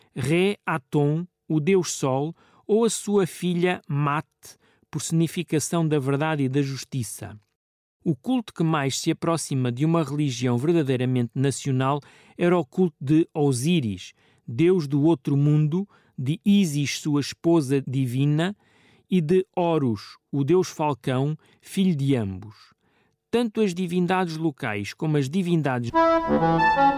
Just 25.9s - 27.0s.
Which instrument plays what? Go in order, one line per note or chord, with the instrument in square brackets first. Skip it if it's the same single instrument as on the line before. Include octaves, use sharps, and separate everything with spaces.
[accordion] E4
D2
E3
A5
C#4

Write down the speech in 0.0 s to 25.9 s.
Ré Atom, o deus Sol, ou a sua filha Mat, personificação da verdade e da justiça. O culto que mais se aproxima de uma religião verdadeiramente nacional era o culto de Osíris, deus do outro mundo, de Isis, sua esposa divina, e de Horus, o deus falcão, filho de ambos. Tanto as divindades locais como as divindades